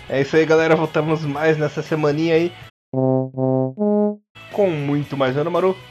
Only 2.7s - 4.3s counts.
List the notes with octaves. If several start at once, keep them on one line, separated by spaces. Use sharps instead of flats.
C3
C3
G#3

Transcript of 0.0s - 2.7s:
É isso aí, galera. Voltamos mais nessa semaninha aí